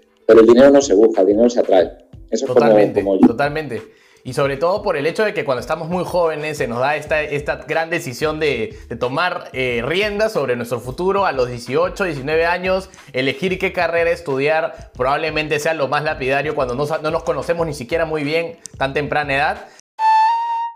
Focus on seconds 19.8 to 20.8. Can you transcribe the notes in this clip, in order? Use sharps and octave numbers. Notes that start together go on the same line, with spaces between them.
A5
A#5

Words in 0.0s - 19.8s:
pero el dinero no se busca, el dinero se atrae. Eso totalmente, es como, Totalmente. Y sobre todo por el hecho de que cuando estamos muy jóvenes se nos da esta, esta gran decisión de, tomar eh, riendas sobre nuestro futuro a los 18, 19 años, elegir qué carrera estudiar, probablemente sea lo más lapidario cuando no, no nos conocemos ni siquiera muy bien tan temprana edad.